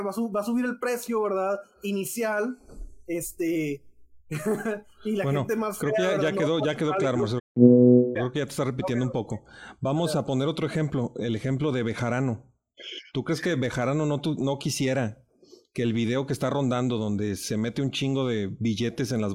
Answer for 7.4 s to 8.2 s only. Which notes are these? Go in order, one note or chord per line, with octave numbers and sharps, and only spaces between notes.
B2